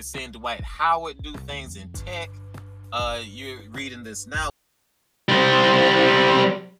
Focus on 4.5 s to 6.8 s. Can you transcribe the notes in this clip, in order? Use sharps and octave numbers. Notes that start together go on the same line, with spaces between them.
G3 C5